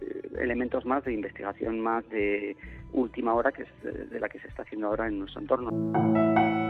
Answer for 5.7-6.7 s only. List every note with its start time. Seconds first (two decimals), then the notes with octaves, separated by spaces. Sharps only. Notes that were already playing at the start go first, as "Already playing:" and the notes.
Already playing: A2 E3 A3
5.94 A2 E3 A3 F#5
6.15 E5
6.36 F#5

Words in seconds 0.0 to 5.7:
elementos más de investigación más de última hora que es de la que se está haciendo ahora en nuestro entorno.